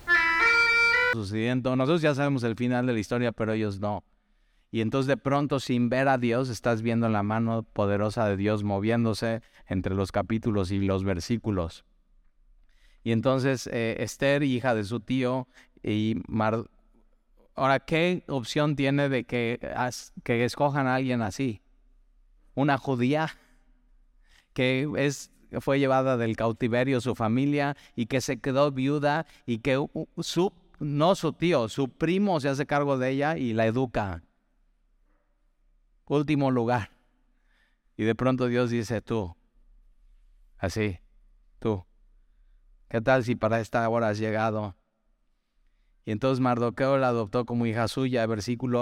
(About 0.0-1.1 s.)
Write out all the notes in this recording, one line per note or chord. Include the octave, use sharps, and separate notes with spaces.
F4
E4
A#4
A#4
B4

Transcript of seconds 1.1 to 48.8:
sucediendo. Nosotros ya sabemos el final de la historia, pero ellos no. Y entonces de pronto sin ver a Dios estás viendo la mano poderosa de Dios moviéndose entre los capítulos y los versículos. Y entonces eh, Esther, hija de su tío, y Mar... Ahora, ¿qué opción tiene de que, que escojan a alguien así? Una judía que es fue llevada del cautiverio su familia y que se quedó viuda y que su, no su tío, su primo se hace cargo de ella y la educa. Último lugar. Y de pronto Dios dice, tú, así, tú, ¿qué tal si para esta hora has llegado? Y entonces Mardoqueo la adoptó como hija suya, versículo